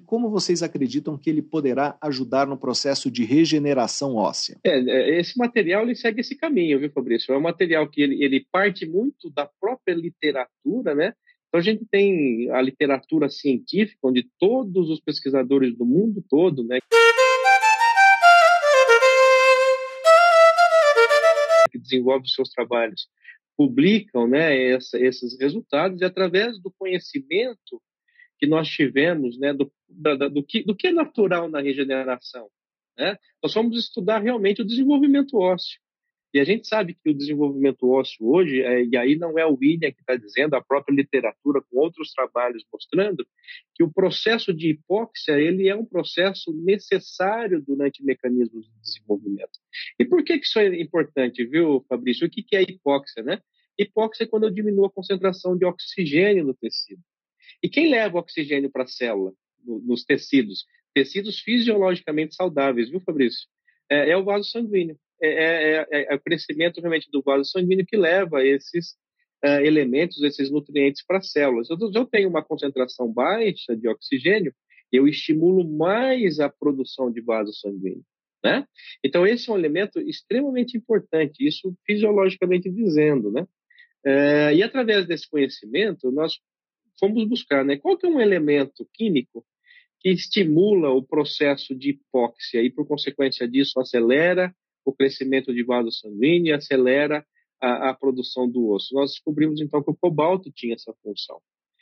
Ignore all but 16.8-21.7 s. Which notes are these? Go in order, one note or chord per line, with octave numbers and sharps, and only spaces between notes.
A#4
C5
G5
A5
A#5
G5
F5
E5
F5
D5
C5
A#4
C5
E5
F5
E5
F5
E5
D5
A#4
D5
E5
D5
E5